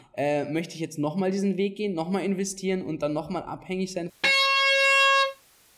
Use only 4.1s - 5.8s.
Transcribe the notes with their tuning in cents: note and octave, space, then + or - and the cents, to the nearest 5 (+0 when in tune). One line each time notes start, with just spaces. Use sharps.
C#5 -25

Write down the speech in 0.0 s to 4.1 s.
Äh, möchte ich jetzt nochmal diesen Weg gehen, nochmal investieren und dann nochmal abhängig sein